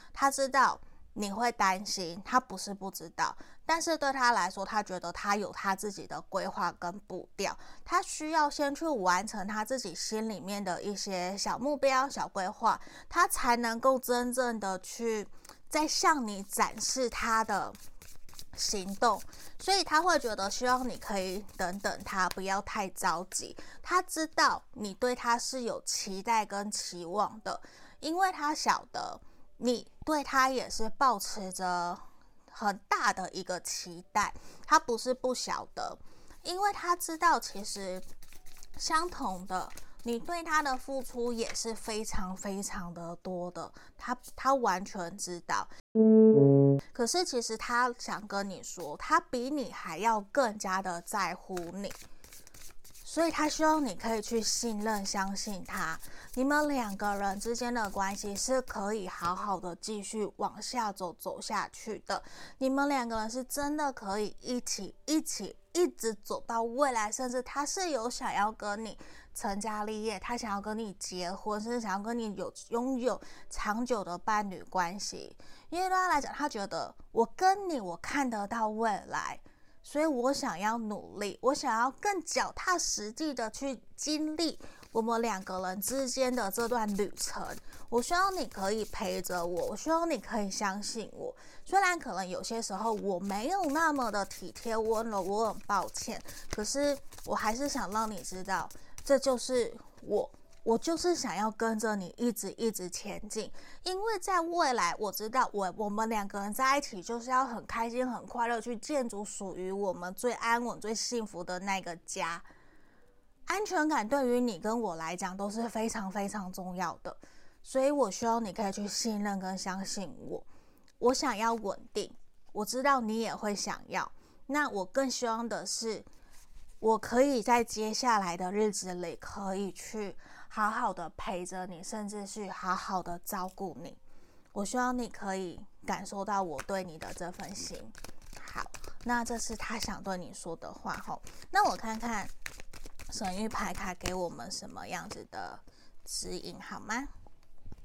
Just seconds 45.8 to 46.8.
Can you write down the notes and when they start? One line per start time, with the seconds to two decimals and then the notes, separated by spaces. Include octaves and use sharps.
45.96 A3
46.34 C#3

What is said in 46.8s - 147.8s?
可是其实他想跟你说，他比你还要更加的在乎你。所以他希望你可以去信任、相信他。你们两个人之间的关系是可以好好的继续往下走、走下去的。你们两个人是真的可以一起、一起。一直走到未来，甚至他是有想要跟你成家立业，他想要跟你结婚，甚至想要跟你有拥有长久的伴侣关系。因为对他来讲，他觉得我跟你，我看得到未来。所以我想要努力，我想要更脚踏实地的去经历我们两个人之间的这段旅程。我希望你可以陪着我，我希望你可以相信我。虽然可能有些时候我没有那么的体贴温柔，我很抱歉，可是我还是想让你知道，这就是我。我就是想要跟着你一直一直前进，因为在未来，我知道我我们两个人在一起就是要很开心、很快乐，去建筑属于我们最安稳、最幸福的那个家。安全感对于你跟我来讲都是非常非常重要的，所以我希望你可以去信任跟相信我。我想要稳定，我知道你也会想要。那我更希望的是，我可以在接下来的日子里可以去。好好的陪着你，甚至是好好的照顾你。我希望你可以感受到我对你的这份心。好，那这是他想对你说的话吼。那我看看神谕牌卡给我们什么样子的指引好吗？